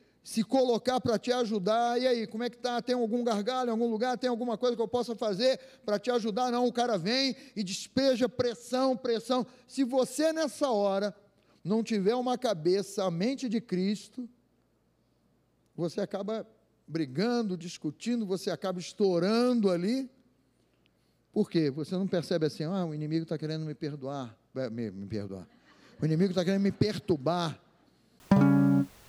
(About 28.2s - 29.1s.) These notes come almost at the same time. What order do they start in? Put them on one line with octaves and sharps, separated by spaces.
G3 C#3 C#4